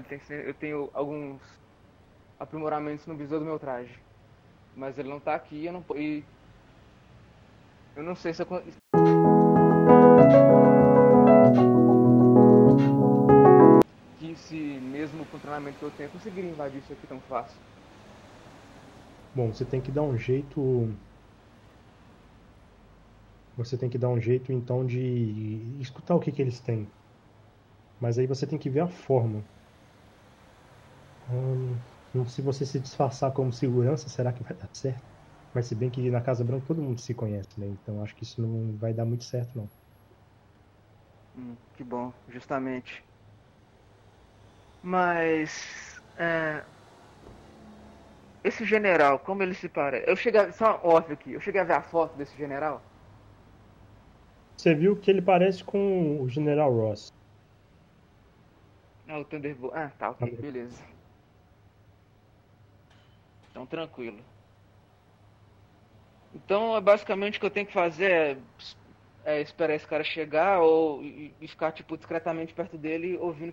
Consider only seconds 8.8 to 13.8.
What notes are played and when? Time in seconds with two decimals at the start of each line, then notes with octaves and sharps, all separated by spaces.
8.94 E3 G#4
9.24 G#3 B3
9.56 E3 G#4
9.71 G#4
9.87 G#3 B3 B4
10.02 B4
10.18 C#3 E5
10.34 C#5
10.49 G#3 B3 B4
10.64 B4
10.80 C#3 G#4
10.96 B4
11.11 G#3 B3 B4
11.27 E5
11.43 B2
11.58 F#4
11.73 G#3 B3 E4
11.89 F#4
12.04 B2 E4
12.20 F#4
12.35 G#3 B3 B4
12.51 G#4
12.66 C#3
12.98 G#3 B3
13.29 C#3 G#4
13.45 F#4
13.60 G#3 B3 E4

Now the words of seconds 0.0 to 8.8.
Ele tem, eu tenho alguns aprimoramentos no visor do meu traje, mas ele não tá aqui. Eu não e eu não sei se, eu,